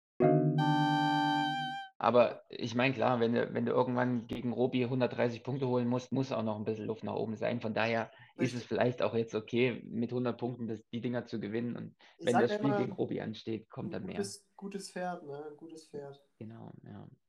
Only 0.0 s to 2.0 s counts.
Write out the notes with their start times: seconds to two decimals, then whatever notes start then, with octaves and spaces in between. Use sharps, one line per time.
0.20 D3 D#3 B3 F#4 D#5 F5
0.59 D4 G5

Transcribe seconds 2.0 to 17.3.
Aber ich meine, klar, wenn du, wenn du irgendwann gegen Robi 130 Punkte holen musst, muss auch noch ein bisschen Luft nach oben sein. Von daher ist es vielleicht auch jetzt okay, mit 100 Punkten das, die Dinger zu gewinnen. Und Ich wenn das Spiel gegen immer, Robi ansteht, kommt dann mehr. gutes, gutes Pferd, ne? Ein gutes Pferd. Genau, ja.